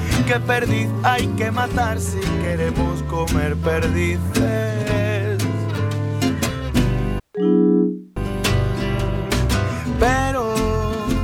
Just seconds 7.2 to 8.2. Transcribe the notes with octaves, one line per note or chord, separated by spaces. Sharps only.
F#3 B3 D4 E4 G#4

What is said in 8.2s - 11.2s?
Pero